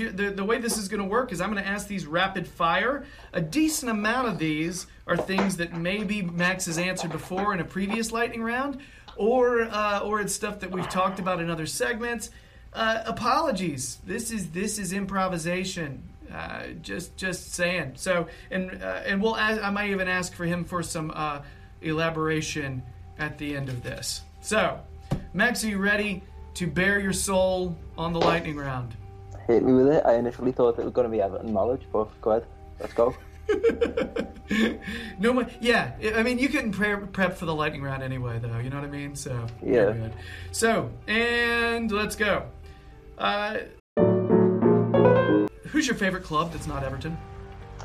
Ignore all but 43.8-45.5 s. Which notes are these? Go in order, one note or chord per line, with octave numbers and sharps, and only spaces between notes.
A2 F#3 A3 D5
A2 F#3 A3
A#2 F3 G#3
A#2 F3 G#3 C#5
B4
C5
D#3 G#3